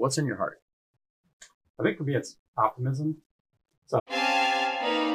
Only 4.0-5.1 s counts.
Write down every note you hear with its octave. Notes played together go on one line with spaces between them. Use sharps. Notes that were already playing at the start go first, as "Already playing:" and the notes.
C4 C#4 G4 F5 G#5 A5
A#3 D#4 B4 D5 F5